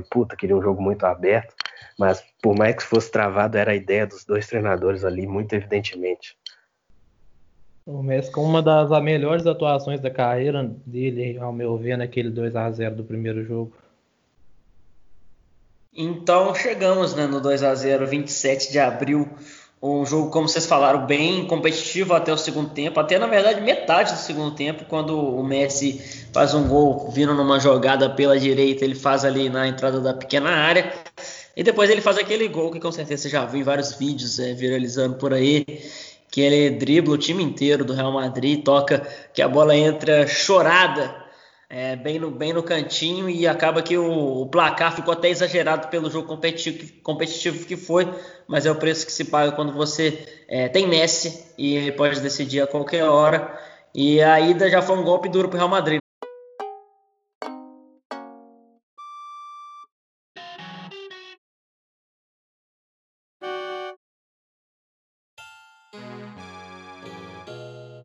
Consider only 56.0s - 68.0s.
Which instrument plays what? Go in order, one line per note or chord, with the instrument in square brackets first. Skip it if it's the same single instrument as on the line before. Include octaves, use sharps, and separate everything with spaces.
[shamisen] B4
G#4 G5
C4 D#4 F#5
A#3 C#4 F#4
[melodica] D6
[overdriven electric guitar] F#4 F5
E3 F#3
G4
F#4
[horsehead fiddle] F#4 [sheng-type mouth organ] D5 F#5 G5
[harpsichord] F5 G5 A5
[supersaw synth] B2 G#3 [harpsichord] G#4
[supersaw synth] F#2 G#5 D6
[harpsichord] A1 G4
B2 G#3 F4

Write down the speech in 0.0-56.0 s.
puta, queria um jogo muito aberto, mas por mais que fosse travado, era a ideia dos dois treinadores ali, muito evidentemente. O Messi com uma das melhores atuações da carreira dele, ao meu ver, naquele 2 a 0 do primeiro jogo. Então chegamos né, no 2 a 0 27 de abril. Um jogo, como vocês falaram, bem competitivo até o segundo tempo, até na verdade metade do segundo tempo, quando o Messi faz um gol vindo numa jogada pela direita, ele faz ali na entrada da pequena área. E depois ele faz aquele gol que com certeza você já viu em vários vídeos é, viralizando por aí, que ele dribla o time inteiro do Real Madrid, toca que a bola entra chorada é, bem, no, bem no cantinho e acaba que o, o, placar ficou até exagerado pelo jogo competitivo, competitivo que foi, mas é o preço que se paga quando você é, tem Messi e pode decidir a qualquer hora. E a ida já foi um golpe duro para o Real Madrid,